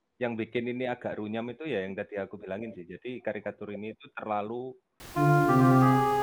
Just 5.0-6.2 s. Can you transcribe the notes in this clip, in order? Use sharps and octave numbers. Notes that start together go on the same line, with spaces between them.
D3 F4
C3 G4
F4
G4
G#4